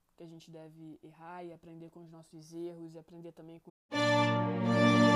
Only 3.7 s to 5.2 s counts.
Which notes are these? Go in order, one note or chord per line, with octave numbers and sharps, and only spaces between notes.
A#2 F#3 A#3 D4 D5
D4 D5